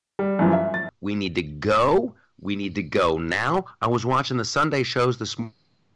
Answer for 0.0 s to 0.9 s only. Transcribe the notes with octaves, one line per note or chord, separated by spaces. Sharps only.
G3
F#2 E3 F3
E5
A6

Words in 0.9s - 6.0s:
We need to go. We need to go now. I was watching the Sunday shows this